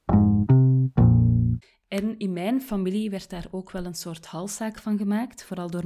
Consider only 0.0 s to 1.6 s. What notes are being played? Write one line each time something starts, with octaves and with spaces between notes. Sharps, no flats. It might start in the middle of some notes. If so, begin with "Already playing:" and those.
F1 G#2
C3
A#1 F2 A#2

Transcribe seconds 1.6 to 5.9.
En in mijn familie werd daar ook wel een soort halszaak van gemaakt, vooral door